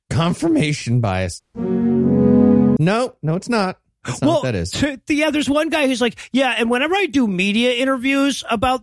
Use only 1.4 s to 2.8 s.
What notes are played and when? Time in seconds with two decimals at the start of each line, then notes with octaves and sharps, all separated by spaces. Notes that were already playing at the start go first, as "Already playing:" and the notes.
1.57 F#2 C#3 F#3 A#3
2.01 G#3 B3